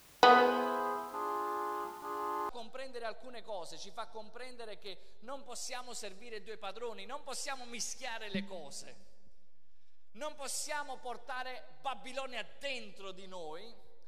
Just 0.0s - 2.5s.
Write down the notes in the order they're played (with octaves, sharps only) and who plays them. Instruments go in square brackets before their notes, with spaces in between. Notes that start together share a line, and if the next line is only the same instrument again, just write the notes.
[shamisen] B3 [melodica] E4 G#4 C5
[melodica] D4 F4 G#4
D4 F4 G#4